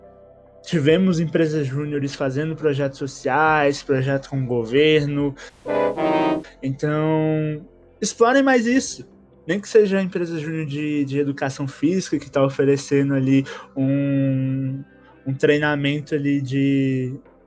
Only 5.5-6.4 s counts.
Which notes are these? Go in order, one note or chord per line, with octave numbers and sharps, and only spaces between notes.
C3 G#3 D4 B4
F2 C3 D#3 F#3 D#4 E4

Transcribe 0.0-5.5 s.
tivemos empresas júniores fazendo projetos sociais, projetos com o governo.